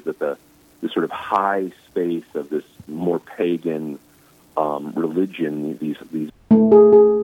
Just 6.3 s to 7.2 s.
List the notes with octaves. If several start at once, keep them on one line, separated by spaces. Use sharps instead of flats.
A3
G#4
G#4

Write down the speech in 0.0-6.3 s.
that the the sort of high space of this more pagan um, religion, these these